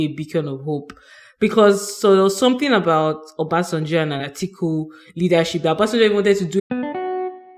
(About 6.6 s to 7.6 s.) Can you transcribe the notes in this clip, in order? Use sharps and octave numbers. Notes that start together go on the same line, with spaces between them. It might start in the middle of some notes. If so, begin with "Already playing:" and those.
B3
D4
F#4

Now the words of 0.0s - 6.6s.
a beacon of hope because so there was something about Obasanjo and Atiku leadership that Obasanjo wanted to do